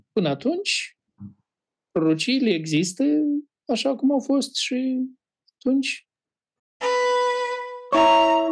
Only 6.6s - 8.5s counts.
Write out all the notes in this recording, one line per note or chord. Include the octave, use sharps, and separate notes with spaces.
B4
E4 C#5 A#5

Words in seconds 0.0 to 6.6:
Până atunci, prorociile există așa cum au fost și atunci,